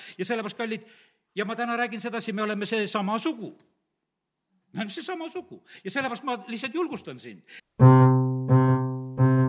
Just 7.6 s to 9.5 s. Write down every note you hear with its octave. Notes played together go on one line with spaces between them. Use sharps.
C3
C3
C3